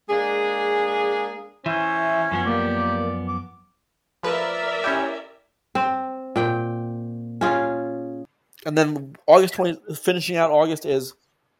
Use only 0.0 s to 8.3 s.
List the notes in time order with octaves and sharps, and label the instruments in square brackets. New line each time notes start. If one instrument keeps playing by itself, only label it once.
[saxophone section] G#3 A#3 D4 G#4
[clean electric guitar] E3 [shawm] C#4 [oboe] C5 [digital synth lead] E5
[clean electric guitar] F#2 F3 B3
[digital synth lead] A#3 [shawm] G4 [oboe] D5
[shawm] D6
[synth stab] F3 B4 [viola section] A#4 D5 E5
[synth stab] C#4 E4 G4
[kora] C4
A#2 G5
C#4 F4 G#4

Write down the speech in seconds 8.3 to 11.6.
And then August 20th, finishing out August is